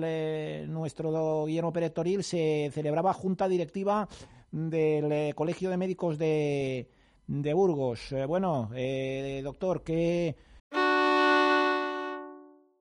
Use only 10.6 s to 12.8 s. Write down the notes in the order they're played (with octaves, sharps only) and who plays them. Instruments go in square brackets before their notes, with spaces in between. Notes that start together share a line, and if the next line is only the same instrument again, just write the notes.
[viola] D4 F#4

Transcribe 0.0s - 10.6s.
eh, nuestro Guillermo Pérez Toril, se celebraba junta directiva del eh, Colegio de Médicos de, de Burgos. Eh, bueno, eh, doctor, ¿qué,